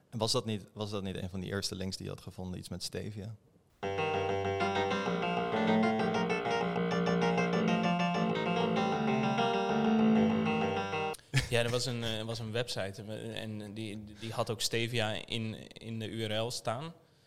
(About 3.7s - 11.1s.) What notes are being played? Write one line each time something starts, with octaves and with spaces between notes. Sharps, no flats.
G2
D#3
G2
G2
G2
G3 F4
G2 D#4
G3 C4
A#1
F3
A#1
A2 D4
A2 D#4
A2 F4
A#1 G4
A#1 A#4
A#1 A4
A#2
A#4
A#1
A#1
A#1 D5
A#1 D5
A#2 A#4
A#1 C5
A1 D5
F3 D#5
F3 D5
F3 D5
A1 D5
A1
D#4
F3
A#3
A1
G3 C4
D2
C3
G3
G3 A#3
G3
D2
D2
A1
G2
A1
D#3
G2
G3
D#3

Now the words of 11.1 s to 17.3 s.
Ja, er was een, eh, was een website eh, en die, die had ook stevia in, in de URL staan.